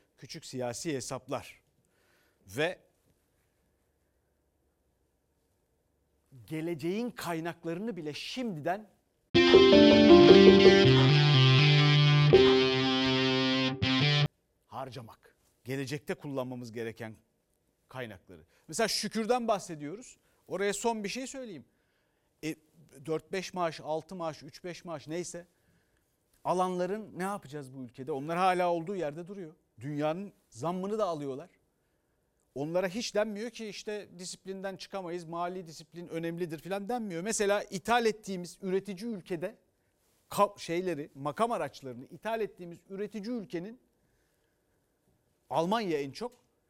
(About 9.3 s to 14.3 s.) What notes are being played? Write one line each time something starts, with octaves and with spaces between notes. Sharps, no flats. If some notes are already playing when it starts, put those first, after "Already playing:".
C4 F4
G4
A3 D4
D4
G3 F4
D3
F3 G4
G3
G4
G3
G4
C3
D3
C3
D3
C3 G4
C3
D3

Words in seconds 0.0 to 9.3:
küçük siyasi hesaplar ve geleceğin kaynaklarını bile şimdiden